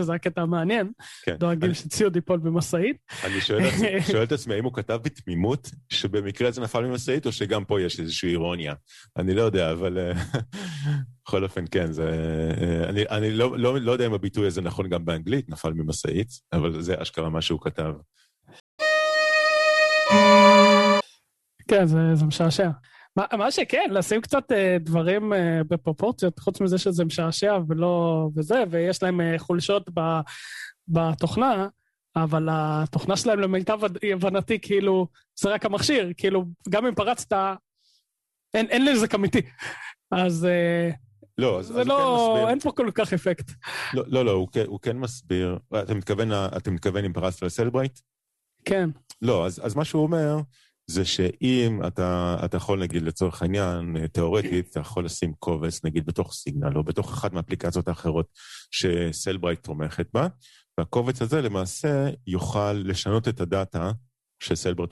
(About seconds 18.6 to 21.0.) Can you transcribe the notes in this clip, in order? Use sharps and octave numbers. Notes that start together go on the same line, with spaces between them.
D#5
G#3 D5 B5